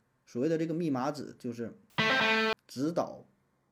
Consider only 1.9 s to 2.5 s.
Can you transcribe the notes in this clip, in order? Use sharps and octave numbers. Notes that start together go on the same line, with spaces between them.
A3
C4
A3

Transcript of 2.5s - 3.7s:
指导